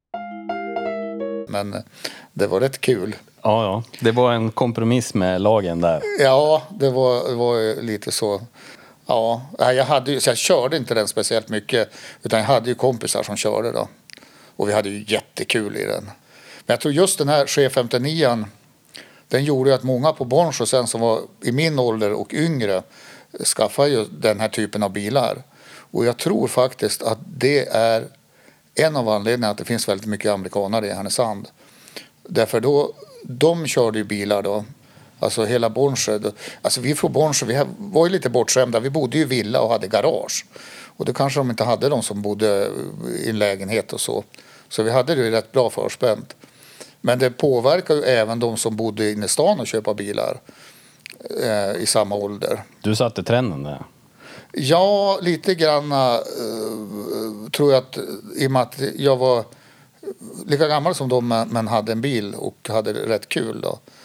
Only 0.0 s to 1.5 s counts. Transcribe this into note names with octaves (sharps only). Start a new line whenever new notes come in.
G#3 F5
E4
G4 F5
A#4
F5
G#3 E5
E4
A#4 C#5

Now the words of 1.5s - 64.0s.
Men det var rätt kul. Ja, ja. Det var en kompromiss med lagen där. Ja, det var, det var ju lite så. Ja, jag, hade ju, så jag körde inte den speciellt mycket. Utan jag hade ju kompisar som körde då. Och vi hade ju jättekul i den. Men jag tror just den här 59 den gjorde ju att många på Bornsjö sen som var i min ålder och yngre skaffade ju den här typen av bilar. Och jag tror faktiskt att det är en av anledningarna att det finns väldigt mycket amerikanare i Härnösand. Därför då, de körde ju bilar då. Alltså hela Bornsjö. Alltså vi från Bornsjö, vi var ju lite bortskämda. Vi bodde ju i villa och hade garage. Och då kanske de inte hade de som bodde i en lägenhet och så. Så vi hade det ju rätt bra förspänt. Men det påverkar ju även de som bodde inne i stan och köpa bilar eh, i samma ålder. Du satte trenden där. Ja, lite grann eh, tror jag att i och med att jag var lika gammal som dem men, hade en bil och hade rätt kul då.